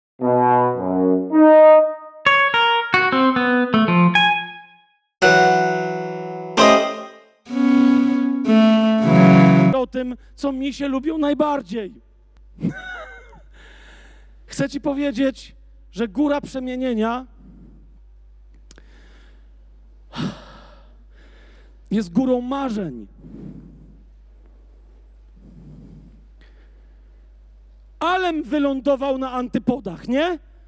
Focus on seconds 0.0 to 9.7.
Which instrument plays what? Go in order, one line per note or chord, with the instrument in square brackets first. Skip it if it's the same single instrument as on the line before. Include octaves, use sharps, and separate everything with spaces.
[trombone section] B2
F#2
D#4
[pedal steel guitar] C#5
A#4
F#4
C4
B3
A3
F3
G#5
[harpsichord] E3 F#3 [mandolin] F#5
[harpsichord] A3 C#4 E4 [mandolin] G4 C5 D#5
[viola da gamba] B3 C#4
A3
C#3 E3 F#3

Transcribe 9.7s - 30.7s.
o tym, co mi się lubią najbardziej. Chcę ci powiedzieć, że góra przemienienia jest górą marzeń. Alem wylądował na antypodach, nie?